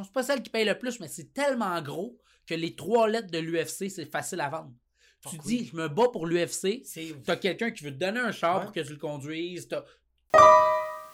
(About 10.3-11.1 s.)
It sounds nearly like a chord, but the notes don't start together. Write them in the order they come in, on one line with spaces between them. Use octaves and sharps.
D#5 D6 B5